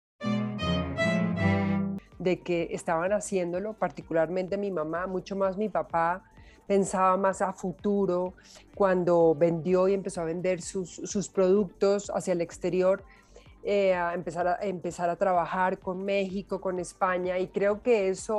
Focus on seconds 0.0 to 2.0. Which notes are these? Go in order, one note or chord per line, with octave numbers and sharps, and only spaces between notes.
B2 G#3 D5
E2 C#3 F3 D#5
A2 F3 G#3 E5
G2 E3 G3 E5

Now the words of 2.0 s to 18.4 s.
de que estaban haciéndolo, particularmente mi mamá, mucho más mi papá, pensaba más a futuro, cuando vendió y empezó a vender sus, sus productos hacia el exterior, eh, a empezar a, empezar a trabajar con México, con España, y creo que eso